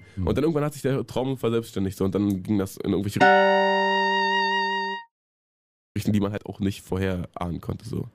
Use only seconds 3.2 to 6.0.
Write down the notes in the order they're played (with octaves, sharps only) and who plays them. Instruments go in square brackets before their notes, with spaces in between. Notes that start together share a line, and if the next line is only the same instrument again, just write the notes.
[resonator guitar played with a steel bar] G3 F#5 [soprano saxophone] A#5